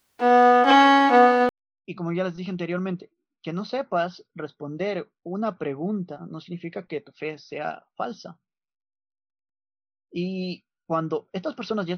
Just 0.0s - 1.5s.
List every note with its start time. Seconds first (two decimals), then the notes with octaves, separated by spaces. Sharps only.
0.20 B3
0.66 C#4
1.11 B3